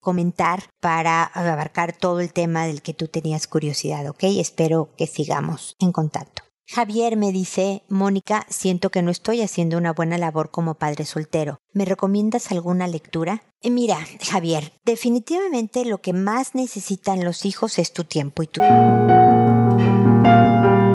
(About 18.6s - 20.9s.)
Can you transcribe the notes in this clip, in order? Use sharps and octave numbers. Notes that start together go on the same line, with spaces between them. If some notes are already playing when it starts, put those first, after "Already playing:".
Already playing: G#3 F#5
A#2
G#3
F3 F#5
A#2
A#2
G3
G3
A#2
A#2 F5
A#2
G3